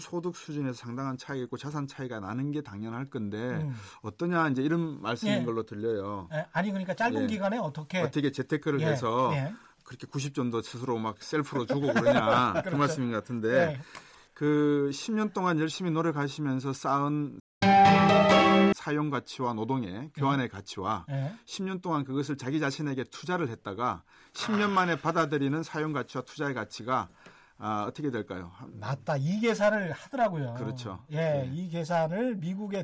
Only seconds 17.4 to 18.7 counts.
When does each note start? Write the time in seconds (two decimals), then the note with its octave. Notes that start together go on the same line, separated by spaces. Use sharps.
17.62 G3
17.85 E3 G3 A4
18.09 D#5 E5
18.29 G3 E4 C#5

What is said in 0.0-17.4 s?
소득 수준에서 상당한 차이가 있고 자산 차이가 나는 게 당연할 건데 음. 어떠냐 이제 이런 말씀인 예. 걸로 들려요. 예, 아니 그러니까 짧은 예. 기간에 어떻게 어떻게 재테크를 예, 해서 예. 그렇게 90점도 스스로 막 셀프로 주고 그러냐 그 그렇죠. 말씀인 것 같은데 예. 그 10년 동안 열심히 노력하시면서 쌓은